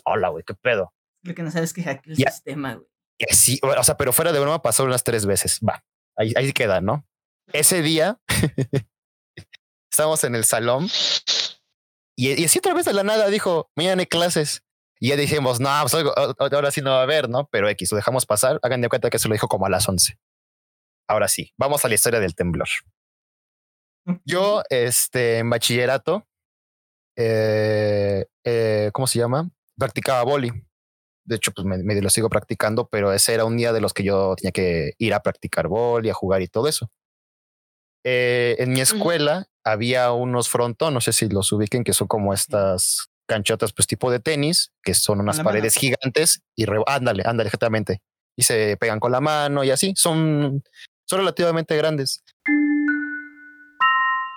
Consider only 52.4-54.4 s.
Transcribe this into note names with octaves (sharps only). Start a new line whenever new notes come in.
D4 A6 C7
F#6
C6 E6 A#6 F7